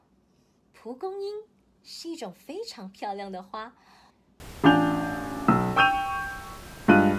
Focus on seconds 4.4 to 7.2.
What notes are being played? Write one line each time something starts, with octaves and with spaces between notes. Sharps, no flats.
A1 D4 F4 G#5 G6 F7
B1 E6
G5 C#6 E6 G6 D#7 F7
G2 G#3 F4 F#6 D#7